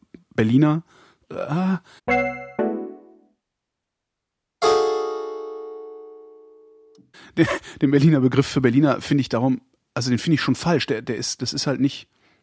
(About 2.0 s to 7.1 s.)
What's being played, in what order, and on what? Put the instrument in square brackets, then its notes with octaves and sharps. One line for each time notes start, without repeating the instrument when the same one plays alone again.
[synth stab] C2 B3 C#5 F#5 E6 C7
G#3 A3 B3 D4 E4 F#4
[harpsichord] D#4 F#4 G#4 A4 C#5 F5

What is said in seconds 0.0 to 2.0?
Berliner, äh,